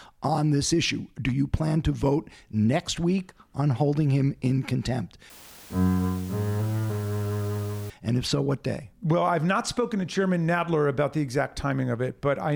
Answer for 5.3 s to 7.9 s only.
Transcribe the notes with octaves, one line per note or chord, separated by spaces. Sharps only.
F#2
G#2
A2
G#2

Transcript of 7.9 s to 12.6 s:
And if so, what day? Well, I've not spoken to Chairman Nadler about the exact timing of it, but I